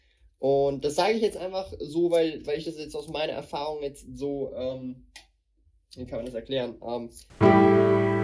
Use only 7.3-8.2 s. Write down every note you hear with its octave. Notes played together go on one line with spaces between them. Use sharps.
A2 G3 E4 G4